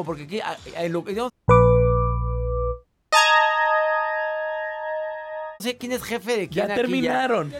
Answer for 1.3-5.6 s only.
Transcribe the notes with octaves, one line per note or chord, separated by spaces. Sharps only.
A#1 B4 D6
D#5 A5 A#5 G#6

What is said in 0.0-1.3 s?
porque aquí, ah, yo no